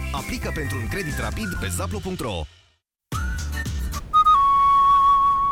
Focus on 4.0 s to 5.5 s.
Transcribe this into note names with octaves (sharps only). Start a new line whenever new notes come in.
D#6
D#6
C#6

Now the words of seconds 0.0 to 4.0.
Aplică pentru un credit rapid pe zaplo.ro.